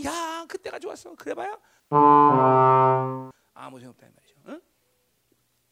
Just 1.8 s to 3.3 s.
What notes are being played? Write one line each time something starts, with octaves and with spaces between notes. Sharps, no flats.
D3
C3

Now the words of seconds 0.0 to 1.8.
야, 그때가 좋았어. 그래봐야